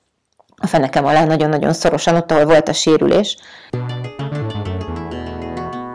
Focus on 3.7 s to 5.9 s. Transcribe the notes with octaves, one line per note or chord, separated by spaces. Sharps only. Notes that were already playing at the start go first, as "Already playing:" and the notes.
B2 D4
D5
G#4
C#3 A3
D3
D4
A2
G#2 D5
F#2 A3
G#4
E2
E4
B2
A3
G#4
F#4
B3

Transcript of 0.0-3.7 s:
a fenekem alá nagyon-nagyon szorosan, ott, ahol volt a sérülés,